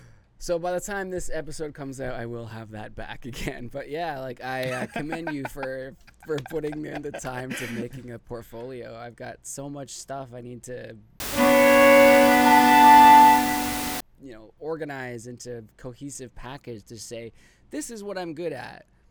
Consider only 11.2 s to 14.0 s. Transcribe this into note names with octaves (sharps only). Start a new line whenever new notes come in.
B3 D4 C#5
A5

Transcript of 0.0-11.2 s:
So by the time this episode comes out, I will have that back again. But yeah, like I uh, commend you for for putting in the time to making a portfolio. I've got so much stuff I need to,